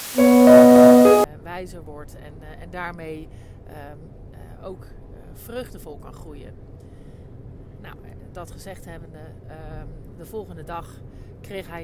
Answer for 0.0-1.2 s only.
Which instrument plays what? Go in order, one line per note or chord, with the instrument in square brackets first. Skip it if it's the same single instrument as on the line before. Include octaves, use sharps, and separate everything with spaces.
[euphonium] B3 [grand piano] C#5
[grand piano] D#5
D#5
G#4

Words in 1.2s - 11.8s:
wijzer wordt en, en daarmee um, ook vruchtenvol kan groeien. Nou, dat gezegd hebbende, ehm, de volgende dag kreeg hij